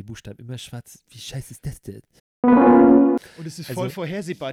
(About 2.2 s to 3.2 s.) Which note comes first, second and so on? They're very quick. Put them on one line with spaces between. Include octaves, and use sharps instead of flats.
B3 B4 A#3 C#4 F4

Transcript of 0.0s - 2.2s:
Buchstaben immer schwarz. Wie scheiße ist das denn?